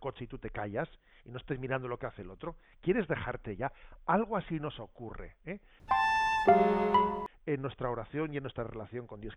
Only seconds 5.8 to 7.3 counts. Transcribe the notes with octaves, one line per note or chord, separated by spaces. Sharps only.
G5 A5 C6
F#3 G#3 G4 F5
B5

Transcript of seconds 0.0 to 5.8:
coche y tú te callas y no estés mirando lo que hace el otro? ¿Quieres dejarte ya? Algo así nos ocurre ¿eh?